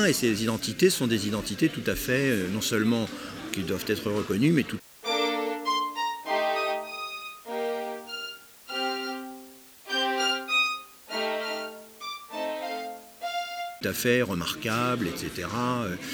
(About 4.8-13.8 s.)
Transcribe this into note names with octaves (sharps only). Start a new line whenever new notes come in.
A#3 D4 A4 D6
C6
A#5
A3 D#4 G4 C6
D#6
D#6
A#3 D#4 G4
F6
C4 G4 F6
C4 G4 G6
F6
D#6
A3 D#4 G4 F6
F6
D6
A3 C4 D#4 A4 A5
F5
F5